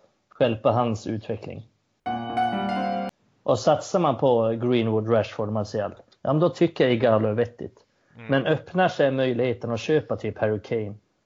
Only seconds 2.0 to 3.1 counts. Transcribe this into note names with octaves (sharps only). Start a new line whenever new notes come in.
A#2 F#5
A#2
F#5
G3
F5
C4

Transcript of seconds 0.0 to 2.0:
stjälpa hans utveckling.